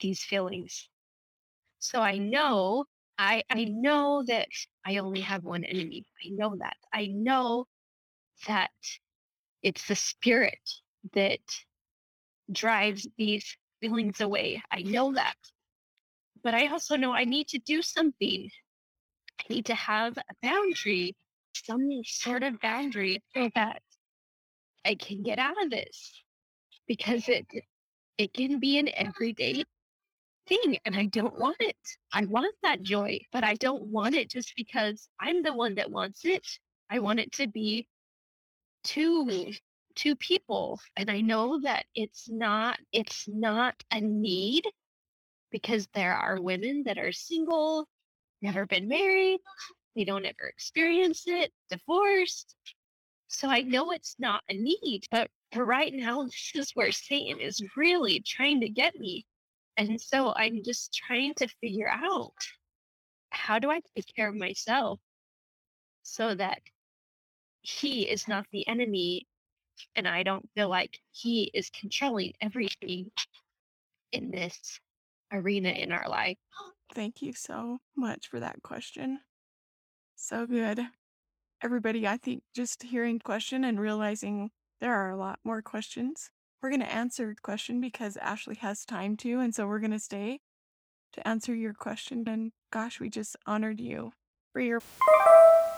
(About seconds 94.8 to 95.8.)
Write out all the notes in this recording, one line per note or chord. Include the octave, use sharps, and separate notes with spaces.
C6
D#5
D6
G5
E5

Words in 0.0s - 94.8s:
these feelings. So I know, I, I know that I only have one enemy. I know that. I know that it's the spirit that drives these feelings away. I know that. But I also know I need to do something. I need to have a boundary, some sort of boundary so that I can get out of this because it it can be an everyday thing and I don't want it. I want that joy, but I don't want it just because I'm the one that wants it. I want it to be two two people and I know that it's not it's not a need because there are women that are single, never been married, they don't ever experience it, divorced. So I know it's not a need, but for right now, this is where Satan is really trying to get me. And so I'm just trying to figure out how do I take care of myself so that he is not the enemy and I don't feel like he is controlling everything in this arena in our life. Thank you so much for that question. So good. Everybody, I think just hearing question and realizing there are a lot more questions. We're going to answer question because Ashley has time to, and so we're going to stay to answer your question. And gosh, we just honored you for your